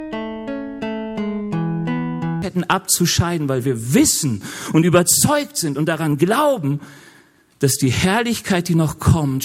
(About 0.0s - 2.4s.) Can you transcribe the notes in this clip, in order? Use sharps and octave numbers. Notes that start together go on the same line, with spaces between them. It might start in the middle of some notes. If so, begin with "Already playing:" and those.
Already playing: D#4
A3
C#4
A3
G#3
E3
B3
E3